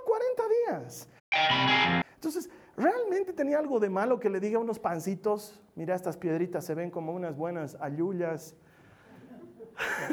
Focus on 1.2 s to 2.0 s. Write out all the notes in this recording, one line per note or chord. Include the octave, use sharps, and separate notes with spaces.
D#5 G5
C3 B5
G#4 A#4
F2